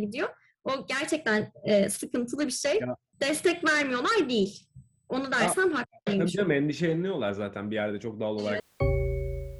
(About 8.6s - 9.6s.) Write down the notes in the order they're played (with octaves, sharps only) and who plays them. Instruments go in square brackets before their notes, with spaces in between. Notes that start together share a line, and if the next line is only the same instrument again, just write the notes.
[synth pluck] G1 D2 C3 G4 C#5 C#7